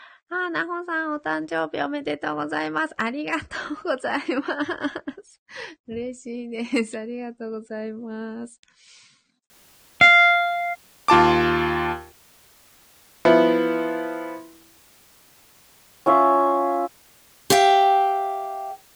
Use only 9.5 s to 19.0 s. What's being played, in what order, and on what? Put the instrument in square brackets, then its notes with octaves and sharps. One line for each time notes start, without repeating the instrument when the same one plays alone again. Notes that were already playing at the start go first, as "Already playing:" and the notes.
[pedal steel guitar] F5
[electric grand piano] D#2 F4 A5 D6
[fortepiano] F3 B3 E4
[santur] C#4 F4 E5
[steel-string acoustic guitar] G4 E5 F5 G5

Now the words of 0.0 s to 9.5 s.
あなほさん、お誕生日おめでとうございます。ありがとうございます。嬉しいです。ありがとうございます。